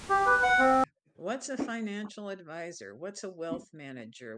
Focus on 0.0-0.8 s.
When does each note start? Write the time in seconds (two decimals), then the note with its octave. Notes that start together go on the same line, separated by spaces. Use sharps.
0.10 G4
0.26 B4
0.43 F#5
0.59 C4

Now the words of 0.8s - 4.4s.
What's a financial advisor? What's a wealth manager?